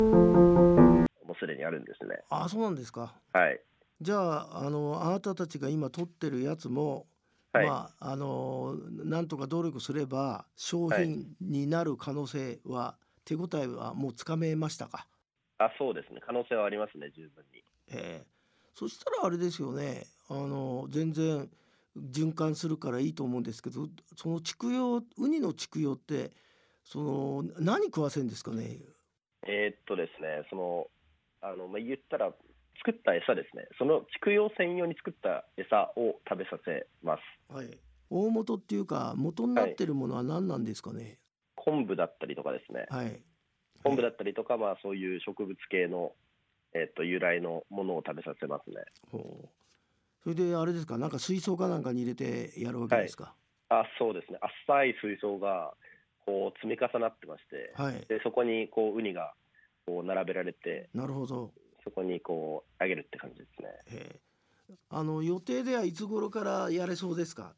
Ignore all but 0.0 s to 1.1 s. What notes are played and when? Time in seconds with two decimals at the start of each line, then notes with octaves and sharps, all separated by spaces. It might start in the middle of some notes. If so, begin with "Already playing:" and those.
Already playing: A3
0.13 F3
0.34 F3
0.56 F3
0.77 E2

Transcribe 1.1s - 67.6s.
もうすでにあるんですね。あそうなんですか。はい。じゃああのあなたたちが今取ってるやつも、はい。まああのなんとか努力すれば商品になる可能性は、手応えはもうつかめましたか、あ、そうですね。可能性はありますね、十分に。ええそしたらあれですよねあの全然循環するからいいと思うんですけどその畜養ウニの畜養ってその何食わせるんですかね？えーっとですね、その、あの、まあ、言ったら、作った餌ですね。その畜養専用に作った餌を食べさせます。はい大元っていうか元になってるものは何なんですかね？昆布だったりとかですね。はい、昆布だったりとか、まあ、そういう植物系の、えーっと由来のものを食べさせますね。ほう。それであれですか？なんか水槽かなんかに入れてやるわけですか？あそうですね、浅い水槽がこう積み重なってまして、はい、でそこにこうウニがこう並べられて、なるほど。そこにこうあげるって感じですね。ええ。あの予定ではいつ頃からやれそうですか？